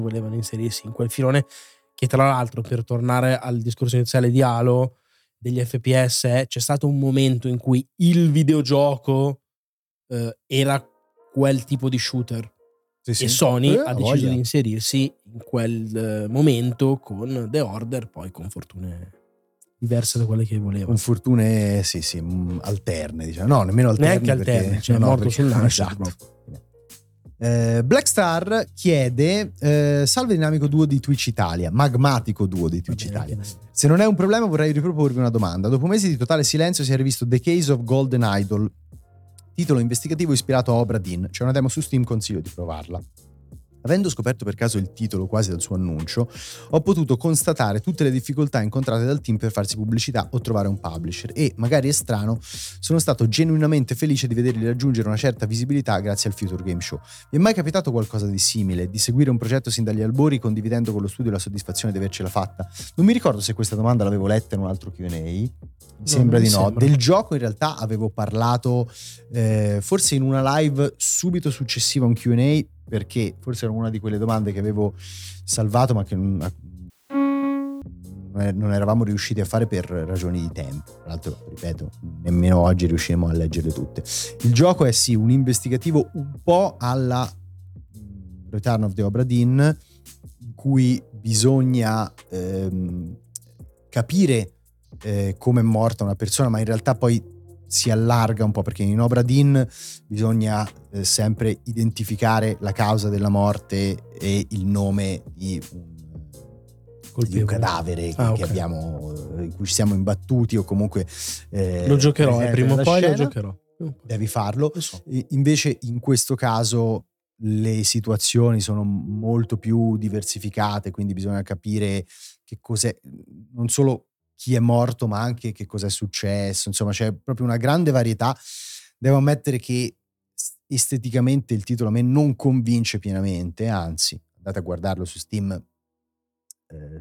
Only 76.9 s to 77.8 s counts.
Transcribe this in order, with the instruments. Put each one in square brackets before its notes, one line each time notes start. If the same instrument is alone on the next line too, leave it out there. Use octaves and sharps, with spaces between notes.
[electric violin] C#4